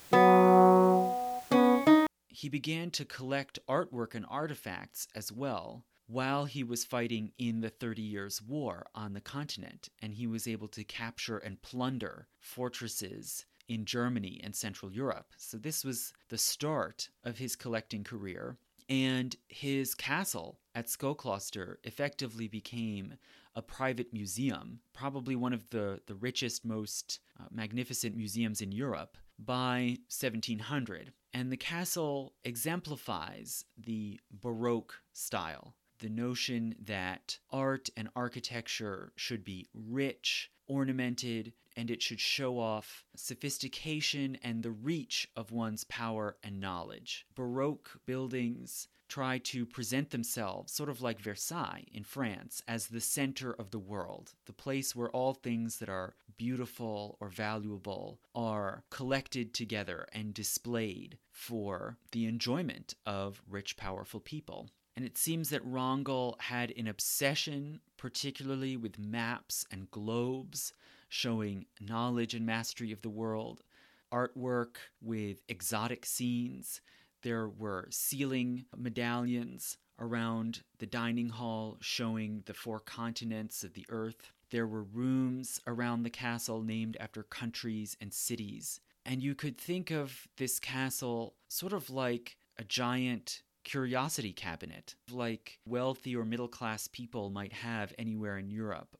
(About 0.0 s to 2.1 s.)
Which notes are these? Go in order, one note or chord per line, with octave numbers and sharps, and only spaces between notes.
F#3 B3
B3 C#4
D#4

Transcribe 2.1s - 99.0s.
He began to collect artwork and artifacts as well while he was fighting in the Thirty Years' War on the continent, and he was able to capture and plunder fortresses in Germany and Central Europe. So, this was the start of his collecting career. And his castle at Skokloster effectively became a private museum, probably one of the, the richest, most uh, magnificent museums in Europe by 1700. And the castle exemplifies the Baroque style the notion that art and architecture should be rich ornamented and it should show off sophistication and the reach of one's power and knowledge. Baroque buildings try to present themselves, sort of like Versailles in France, as the center of the world, the place where all things that are beautiful or valuable are collected together and displayed for the enjoyment of rich, powerful people. And it seems that Wrangel had an obsession, particularly with maps and globes, showing knowledge and mastery of the world, artwork with exotic scenes. There were ceiling medallions around the dining hall showing the four continents of the earth. There were rooms around the castle named after countries and cities. And you could think of this castle sort of like a giant curiosity cabinet, like wealthy or middle class people might have anywhere in Europe.